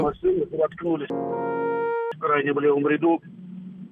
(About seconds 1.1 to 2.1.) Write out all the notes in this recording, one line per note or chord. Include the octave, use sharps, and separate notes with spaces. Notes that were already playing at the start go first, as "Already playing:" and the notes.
Already playing: F#2 C#3 F3 A#3
A#4